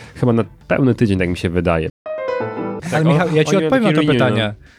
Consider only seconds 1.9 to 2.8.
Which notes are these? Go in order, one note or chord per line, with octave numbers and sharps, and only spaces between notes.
D#5
C5
B4
A2 A4
E3 G3 B3 A4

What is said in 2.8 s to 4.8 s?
Tak, Ale Michał, ja ci oni odpowiem na to pytanie.